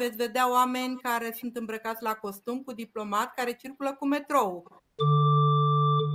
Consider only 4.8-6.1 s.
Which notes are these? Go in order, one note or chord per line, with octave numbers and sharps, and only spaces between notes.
D3 D6